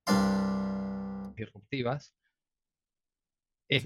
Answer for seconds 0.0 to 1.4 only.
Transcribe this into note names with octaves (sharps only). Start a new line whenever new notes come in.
C2 G2 D4 D5 F5 C6